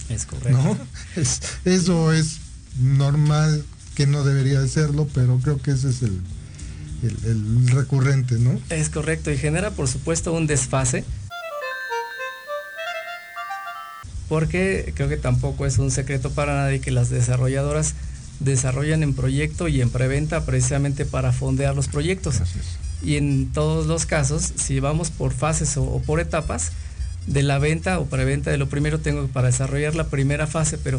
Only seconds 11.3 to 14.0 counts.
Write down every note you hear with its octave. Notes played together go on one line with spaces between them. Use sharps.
F5
E5
D5
C5 A6
G6
A6
A#4
G6
C5 A6
D5
E5 A#6
F5
E5 C7
F5 A#6
F5 D6
G5
D6
F5
E6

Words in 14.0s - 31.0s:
porque creo que tampoco es un secreto para nadie que las desarrolladoras desarrollan en proyecto y en preventa precisamente para fondear los proyectos. Y en todos los casos, si vamos por fases o, por etapas, de la venta o preventa de lo primero tengo para desarrollar la primera fase, pero